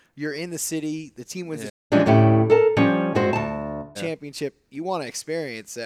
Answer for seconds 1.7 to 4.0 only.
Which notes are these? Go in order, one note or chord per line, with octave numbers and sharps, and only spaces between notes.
E3 F3 G3 G#3 C#4 D4
D2 A2 C#4 E4 G4
A4 A#4 A5
F3 G3 C#4
G2 G#3 C4 F#4 C5
D2 A5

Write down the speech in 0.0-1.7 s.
you're in the city, the team wins yeah.